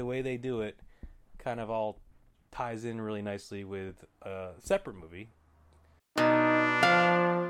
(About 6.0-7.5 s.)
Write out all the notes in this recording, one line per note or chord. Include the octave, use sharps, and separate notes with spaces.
B2 D4 D#4
F3 F5